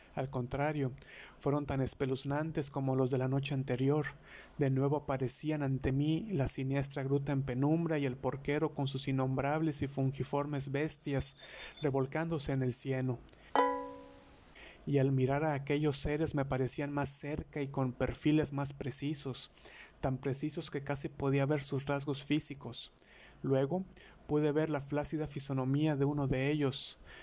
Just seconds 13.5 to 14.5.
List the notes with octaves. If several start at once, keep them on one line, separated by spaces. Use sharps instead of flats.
C#4 B4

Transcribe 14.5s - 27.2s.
Y al mirar a aquellos seres me parecían más cerca y con perfiles más precisos, tan precisos que casi podía ver sus rasgos físicos. Luego pude ver la flácida fisonomía de uno de ellos,